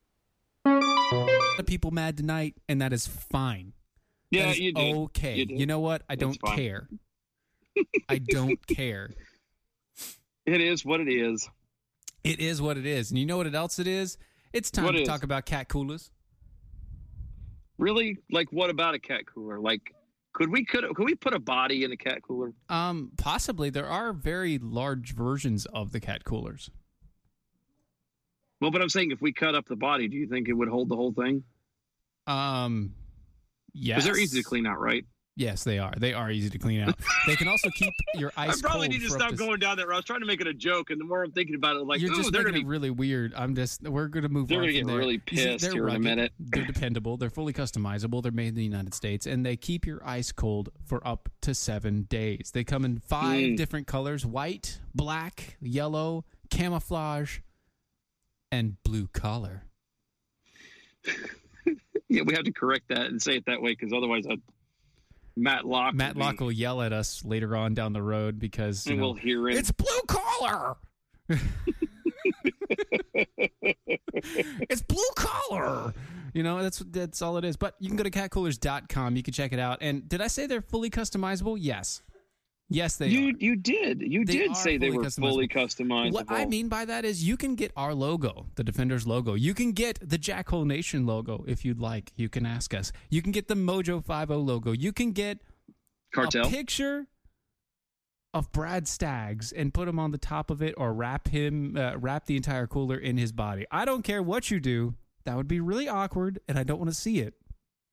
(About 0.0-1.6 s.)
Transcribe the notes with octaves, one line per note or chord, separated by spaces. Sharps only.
C#4
D6
B5
B2
C5
D6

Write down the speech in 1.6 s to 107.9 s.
of people mad tonight, and that is fine. Yeah, That is you did. Okay, You did. you know what? I don't care. I don't care. It is what it is. It is what it is, and you know what else it is? It's time What to is? talk about cat coolers. Really? Like, what about a cat cooler? Like, could we could could we put a body in a cat cooler? Um, possibly there are very large versions of the cat coolers. Well, but I'm saying if we cut up the body, do you think it would hold the whole thing? Um, yes, Because they're easy to clean out, right? Yes, they are. They are easy to clean out. they can also keep your ice. I probably need to stop to- going down that route. I was trying to make it a joke, and the more I'm thinking about it, I'm like, You're just they're gonna be really weird. I'm just. We're gonna move They're on. gonna get there. really pissed they're here in a minute. They're dependable. They're fully customizable. They're made in the United States, and they keep your ice cold for up to seven days. They come in five Mm. different colors: white, black, yellow, camouflage, and blue collar. yeah, we have to correct that and say it that way because otherwise, I, Matt Locke, Matt Locke will yell at us later on down the road because you and know, we'll hear it. It's blue collar. it's blue collar. You know, that's that's all it is. But you can go to catcoolers.com. You can check it out. And did I say they're fully customizable? Yes. Yes, they you are. you did you They did say they were fully customizable. customizable. What I mean by that is you can get our logo, the Defenders logo. You can get the Jackhole Nation logo if you'd like. You can ask us. You can get the Mojo 50 logo. You can get Cartel? a picture of Brad Staggs and put him on the top of it or wrap him uh, wrap the entire cooler in his body. I don't care what you do. That would be really awkward and I don't want to see it.